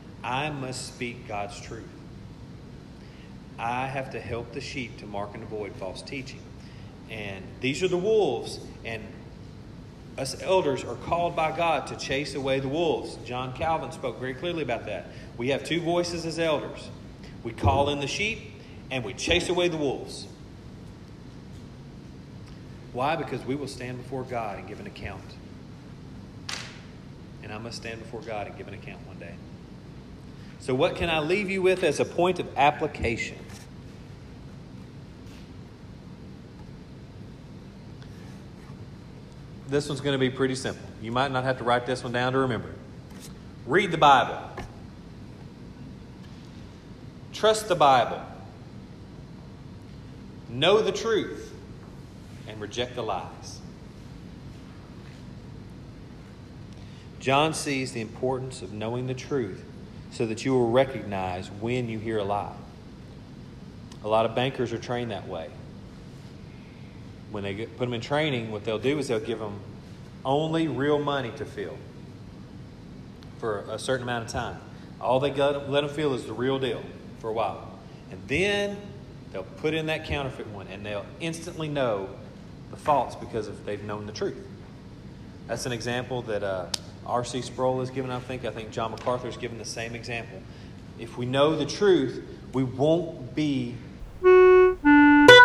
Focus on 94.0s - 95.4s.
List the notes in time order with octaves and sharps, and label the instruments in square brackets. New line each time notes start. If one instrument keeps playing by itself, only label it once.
[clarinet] F#4
D4
[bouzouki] B4 [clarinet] B5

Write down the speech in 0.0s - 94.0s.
I must speak God's truth. I have to help the sheep to mark and avoid false teaching. And these are the wolves, and us elders are called by God to chase away the wolves. John Calvin spoke very clearly about that. We have two voices as elders we call in the sheep and we chase away the wolves. Why? Because we will stand before God and give an account. And I must stand before God and give an account one day. So, what can I leave you with as a point of application? This one's going to be pretty simple. You might not have to write this one down to remember it. Read the Bible. Trust the Bible. Know the truth and reject the lies. John sees the importance of knowing the truth so that you will recognize when you hear a lie. A lot of bankers are trained that way. When they get, put them in training, what they'll do is they'll give them only real money to feel for a certain amount of time. All they let them feel is the real deal for a while. And then they'll put in that counterfeit one and they'll instantly know the false because of they've known the truth. That's an example that uh, R.C. Sproul has given, I think. I think John MacArthur has given the same example. If we know the truth, we won't be